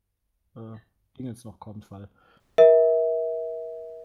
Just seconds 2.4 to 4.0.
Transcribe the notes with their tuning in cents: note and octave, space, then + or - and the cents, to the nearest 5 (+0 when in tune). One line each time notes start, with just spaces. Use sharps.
A#4 +35 E5 -25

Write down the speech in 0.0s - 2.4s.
äh, Dingens noch kommt, weil